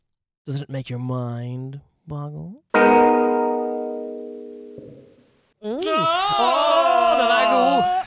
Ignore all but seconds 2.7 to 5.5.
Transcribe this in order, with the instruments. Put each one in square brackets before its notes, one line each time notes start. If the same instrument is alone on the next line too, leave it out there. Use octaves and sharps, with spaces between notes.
[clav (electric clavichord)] G#3 B3 D#4 A#4